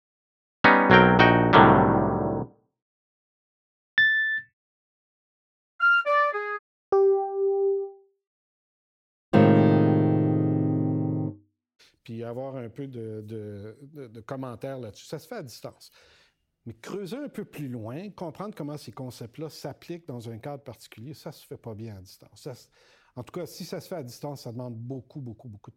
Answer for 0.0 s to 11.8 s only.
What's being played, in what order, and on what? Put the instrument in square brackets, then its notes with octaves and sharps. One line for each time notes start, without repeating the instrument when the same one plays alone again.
[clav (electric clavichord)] G3 B3 C#4 D#4
B1 F#3 C4 A#4 G5
A#1 D#4 F#4 G5
C2 A2 D3 D#3 F#3 G3
[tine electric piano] A6
[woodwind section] F6
D5
G#4
[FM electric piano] G4
[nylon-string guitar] A2 C3 D#3 G#3 C4 F4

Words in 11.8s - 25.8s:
puis avoir un peu de, de commentaires là-dessus. Ça se fait à distance. Mais creuser un peu plus loin, comprendre comment ces concepts-là s'appliquent dans un cadre particulier, ça se fait pas bien à distance. Ça, en tout cas, si ça se fait à distance, ça demande beaucoup, beaucoup, beaucoup de